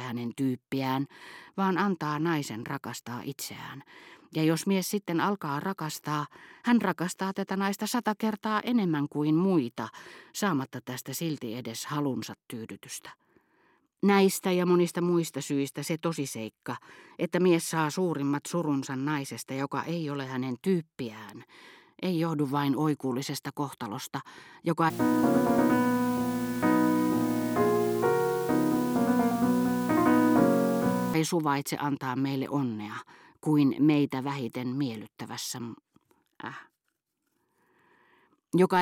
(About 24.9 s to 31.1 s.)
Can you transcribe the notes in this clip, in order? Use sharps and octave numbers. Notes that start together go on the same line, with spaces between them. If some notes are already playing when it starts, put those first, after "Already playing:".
Already playing: A#2 F3
B3 D#4
C#3 F3 A#3 C#4
B3
A#3 C#4
B3 D#4
A#2 F3 B3
A#2 F3
B2 F#3 B3 D#4
A#2 F3
A#2 F3 F4 G#4
C#3 F3 F#4 A#4
C#3 F3 B3 D#4
B3
B2 F#3 A#3 C#4
B3
A#3
A#3
B2 F#3 B3
B3
A#2 F3 D#4
F4
B3 D#4
C#3 F#3 A#3 C#4
B2 F#3 B3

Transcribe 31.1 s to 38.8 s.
ei suvaitse antaa meille onnea, kuin meitä vähiten miellyttävässä äh. Joka